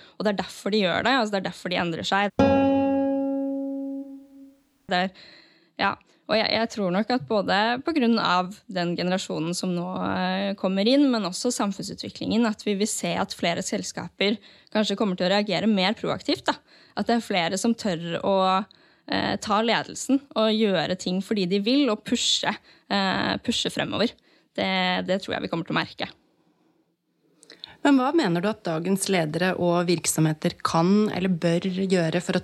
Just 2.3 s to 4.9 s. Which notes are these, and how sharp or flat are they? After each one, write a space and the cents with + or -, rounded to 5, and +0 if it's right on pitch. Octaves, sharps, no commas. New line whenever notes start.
C#4 -25